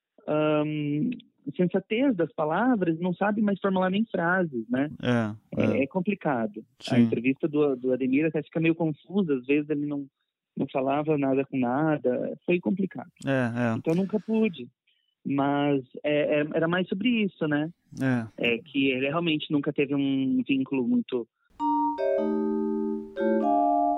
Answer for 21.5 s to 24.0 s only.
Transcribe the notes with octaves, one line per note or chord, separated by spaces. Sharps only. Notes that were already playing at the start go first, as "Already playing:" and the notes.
D4 A#5
G4 C#5 D#5 E5
A3 D#4 G4
A3 E4 F4 G4 C#5
D4 D#5 F5 G#5